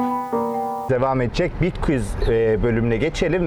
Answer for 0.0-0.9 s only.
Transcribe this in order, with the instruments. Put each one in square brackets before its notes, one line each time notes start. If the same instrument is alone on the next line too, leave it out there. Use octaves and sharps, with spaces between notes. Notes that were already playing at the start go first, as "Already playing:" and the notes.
Already playing: [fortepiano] B3 [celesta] G5
[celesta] B5
[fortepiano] A#3 [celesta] D5
[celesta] G5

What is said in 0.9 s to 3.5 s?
devam edecek. Bit quiz e, bölümüne geçelim